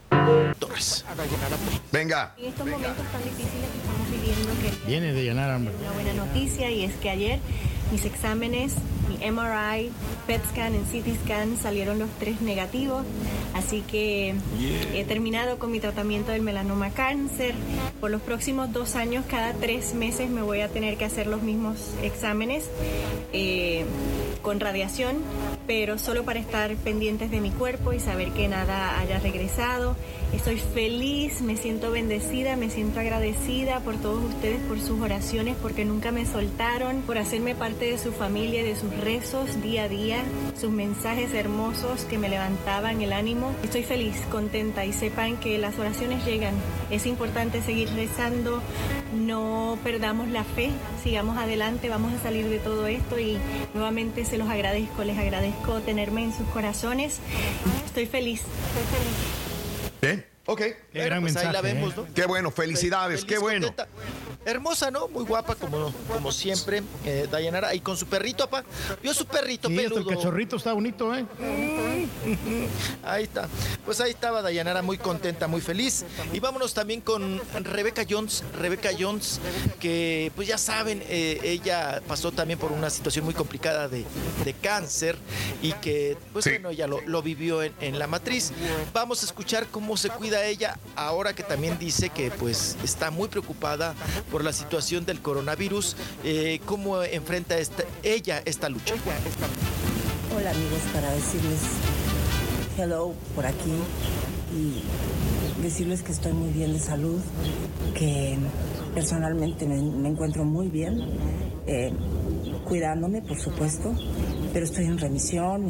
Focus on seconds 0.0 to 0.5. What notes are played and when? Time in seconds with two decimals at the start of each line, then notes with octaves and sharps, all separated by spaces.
0.11 G2 D3 F3
0.26 A#4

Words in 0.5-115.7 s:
Torres. Venga. En estos momentos tan difíciles que estamos viviendo, que Viene de hambre. una buena noticia y es que ayer mis exámenes, mi MRI, PET scan y CT scan salieron los tres negativos, así que he terminado con mi tratamiento del melanoma cáncer. Por los próximos dos años, cada tres meses me voy a tener que hacer los mismos exámenes eh, con radiación, pero solo para estar pendientes de mi cuerpo y saber que nada haya regresado. Estoy feliz, me siento bendecida, me siento agradecida por todos ustedes, por sus oraciones, porque nunca me soltaron, por hacerme parte de su familia y de sus rezos día a día, sus mensajes hermosos que me levantaban el ánimo. Estoy feliz, contenta y sepan que las oraciones llegan. Es importante seguir rezando, no perdamos la fe, sigamos adelante, vamos a salir de todo esto y nuevamente se los agradezco, les agradezco tenerme en sus corazones. Estoy feliz, estoy feliz. Bien, ok. Qué gran pues ahí la vemos, ¿no? Qué bueno, felicidades, Feliz, qué bueno. contenta. Hermosa, ¿no? Muy guapa, como, como siempre, eh, Dayanara. Y con su perrito, papá. Vio su perrito Sí, hasta el peludo. cachorrito está bonito, ¿eh? Ahí está. Pues ahí estaba Dayanara muy contenta, muy feliz. Y vámonos también con Rebeca Jones. Rebeca Jones, que pues ya saben, eh, ella pasó también por una situación muy complicada de, de cáncer y que pues bueno, ella lo, lo vivió en, en la matriz. Vamos a escuchar cómo se cuida ella ahora que también dice que pues está muy preocupada por la situación del coronavirus, eh, cómo enfrenta ella esta lucha. Hola amigos, para decirles hello por aquí y decirles que estoy muy bien de salud, que personalmente me, me encuentro muy bien, eh, cuidándome por supuesto, pero estoy en remisión